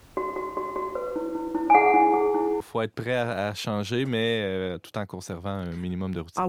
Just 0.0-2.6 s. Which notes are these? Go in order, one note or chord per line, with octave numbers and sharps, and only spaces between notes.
F#4
F#4
F#4
F#4
B4
E4
E4
E4
G#5
G#4 F#5
E4
G#4
E4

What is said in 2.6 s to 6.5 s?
faut être prêt à changer mais euh, tout en conservant un minimum de routine. Ah